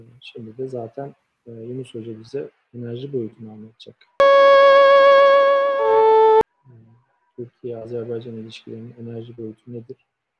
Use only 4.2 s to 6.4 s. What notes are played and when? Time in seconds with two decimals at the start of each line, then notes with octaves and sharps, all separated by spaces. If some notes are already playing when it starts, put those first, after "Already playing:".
Already playing: C#5
5.82 A4